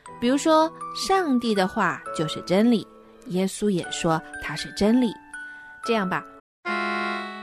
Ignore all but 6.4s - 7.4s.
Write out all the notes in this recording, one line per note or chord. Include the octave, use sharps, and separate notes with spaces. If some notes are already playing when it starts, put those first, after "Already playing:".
G#3 F4 F#4 E5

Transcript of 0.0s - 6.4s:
比如说，上帝的话就是真理，耶稣也说他是真理。这样吧，